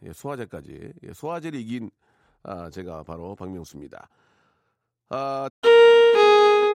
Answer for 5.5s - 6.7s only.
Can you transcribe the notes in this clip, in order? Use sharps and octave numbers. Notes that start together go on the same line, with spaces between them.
A#4
G#4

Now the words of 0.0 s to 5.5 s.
예, 소화제까지. 예, 소화제를 이긴 아, 제가 바로 박명수입니다. 아,